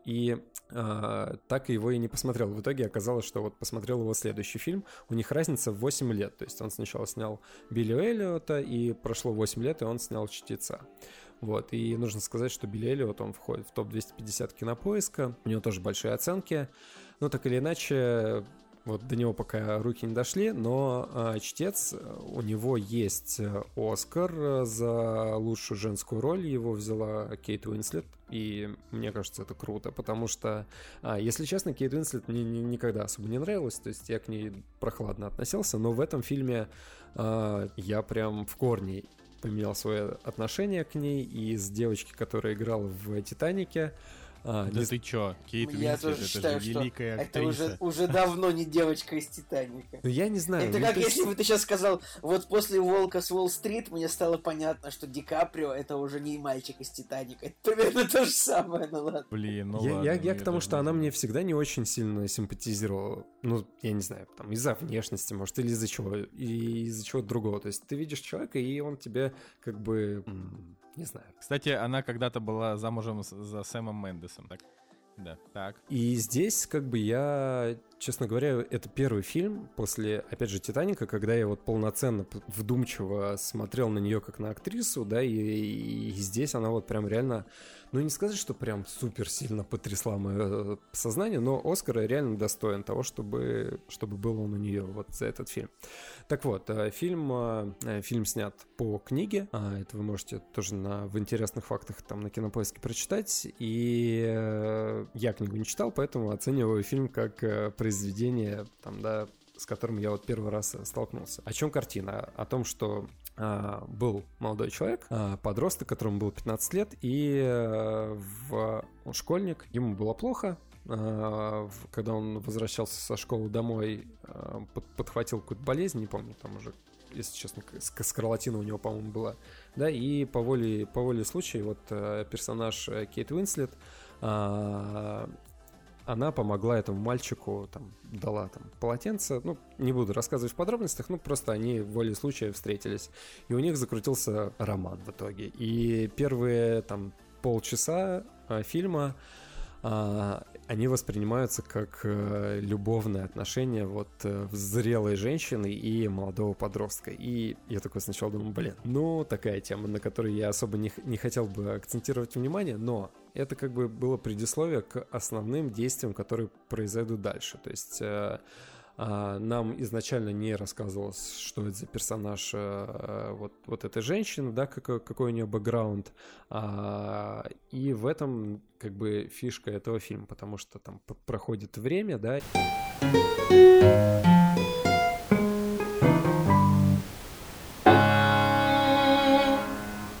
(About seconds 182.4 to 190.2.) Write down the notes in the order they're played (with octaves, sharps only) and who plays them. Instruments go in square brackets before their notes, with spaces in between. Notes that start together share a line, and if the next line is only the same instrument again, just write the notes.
[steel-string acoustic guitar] G5
C#3
A#4
C#5
F#4
G#2
F3
B4
F5
[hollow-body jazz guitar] G#3
G#4
C#3 E3 B3 D4 D#4
D#3 F3
G2 D3 B5
[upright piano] G#2 C#3 [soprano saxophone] C#4